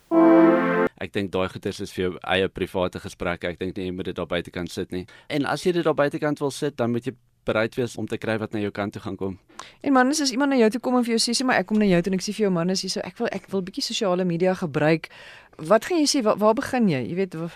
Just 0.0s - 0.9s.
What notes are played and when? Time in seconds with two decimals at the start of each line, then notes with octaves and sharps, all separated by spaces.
0.11 F3 A3 C4 E4